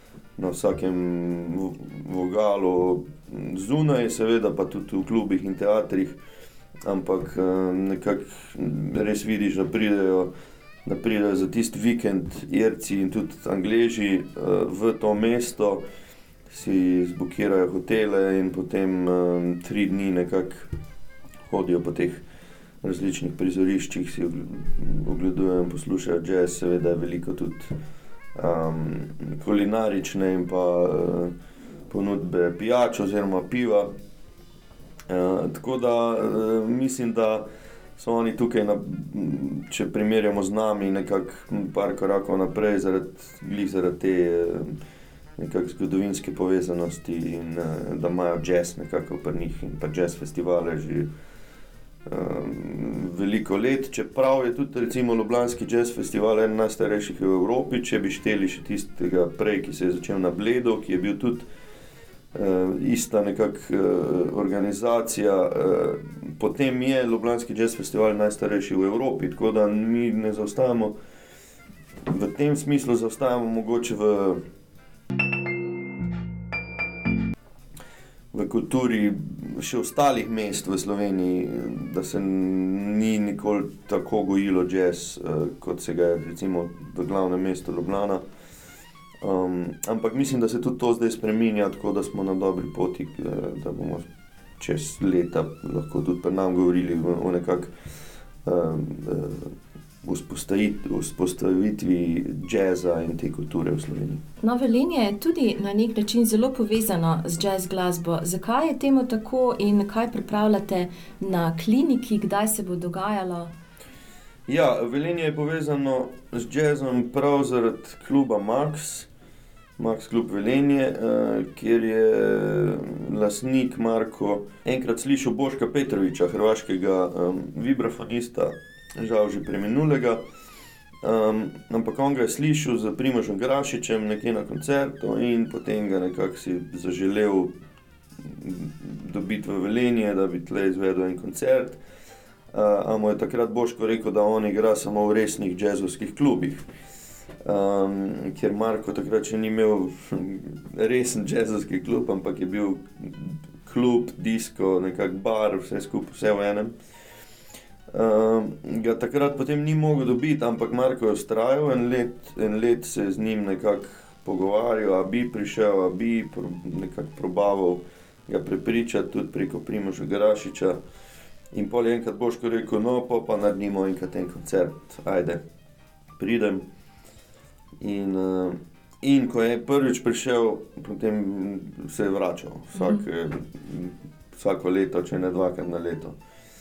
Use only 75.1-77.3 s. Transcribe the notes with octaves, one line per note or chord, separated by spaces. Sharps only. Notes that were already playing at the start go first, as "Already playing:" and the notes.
Already playing: C3 G3 C4 F4
E7
E7
C7
C2 A#2 F3
D7
D7
A#1 A2 F3 A3 C4 D7